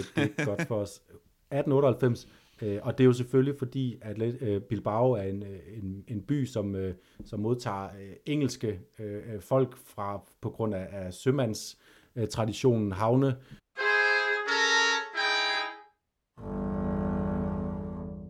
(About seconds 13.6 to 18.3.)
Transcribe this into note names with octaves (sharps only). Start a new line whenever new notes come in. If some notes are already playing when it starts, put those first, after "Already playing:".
E4 G#4 C5
C#4 A4 A#4 A#5
D#4 E4 G#4 G5
G1 E2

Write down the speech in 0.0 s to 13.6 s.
det er godt for os. 1898, uh, og det er jo selvfølgelig fordi, at uh, Bilbao er en, en, en by, som, uh, som modtager uh, engelske uh, folk fra på grund af, af sømands traditionen, havne,